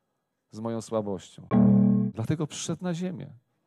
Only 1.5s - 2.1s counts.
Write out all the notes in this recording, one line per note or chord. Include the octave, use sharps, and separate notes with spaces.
B2 G3 A#3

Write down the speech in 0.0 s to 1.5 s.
z moją słabością.